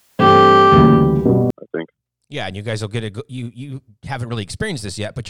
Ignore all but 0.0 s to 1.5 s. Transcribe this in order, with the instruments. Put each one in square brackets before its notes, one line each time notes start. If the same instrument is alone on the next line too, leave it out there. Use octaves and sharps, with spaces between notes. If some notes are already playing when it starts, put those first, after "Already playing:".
[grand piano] G2 E3 A3 C4 [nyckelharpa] G4
[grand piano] D2 C#3 E3 G3 A#3
B2 G3 B3